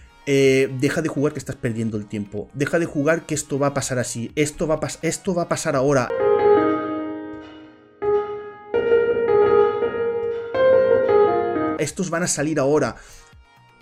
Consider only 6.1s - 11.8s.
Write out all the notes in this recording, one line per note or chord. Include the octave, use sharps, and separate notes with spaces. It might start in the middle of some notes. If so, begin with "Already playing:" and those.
Already playing: A#4 C5
G#4
G#4
D#4
G#4
A#4
A#4
A#4
G#4
A#4
G#4
A#4
C5
A#4
A#4
G#4
F4
D#4